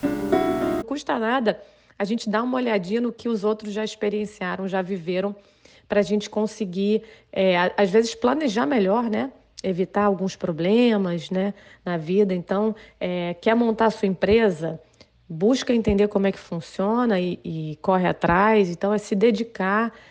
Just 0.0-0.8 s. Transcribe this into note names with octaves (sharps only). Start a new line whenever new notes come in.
C#2 D4
G3
C#2 E4 F#4
B2
D#4 F4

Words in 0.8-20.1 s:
custa nada a gente dar uma olhadinha no que os outros já experienciaram, já viveram, para a gente conseguir, é, às vezes, planejar melhor, né? Evitar alguns problemas né, na vida. Então, é, quer montar sua empresa? Busca entender como é que funciona e, e corre atrás. Então, é se dedicar